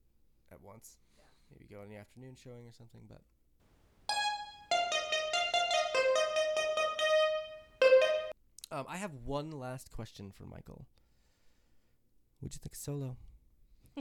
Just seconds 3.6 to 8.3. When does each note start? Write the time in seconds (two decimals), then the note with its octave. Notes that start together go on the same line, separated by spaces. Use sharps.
4.09 G#5
4.71 F5
4.92 D#5
5.12 D#5
5.33 F5
5.54 F5
5.71 F5
5.74 D#5
5.94 C5
6.15 D#5
6.36 D#5
6.57 D#5
6.77 D#5
6.99 D#5
7.82 C5
8.01 D#5